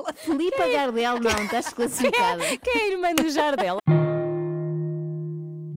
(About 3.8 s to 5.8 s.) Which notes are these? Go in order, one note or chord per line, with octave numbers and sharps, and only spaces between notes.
D#3 F4 D#5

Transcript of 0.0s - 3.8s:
Filipa Gardel, não, estás classificada. Quem é a irmã do Jardel?